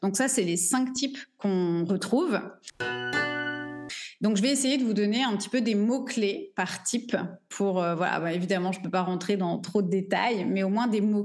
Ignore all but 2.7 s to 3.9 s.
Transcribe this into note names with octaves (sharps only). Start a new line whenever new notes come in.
B2 F#6
D4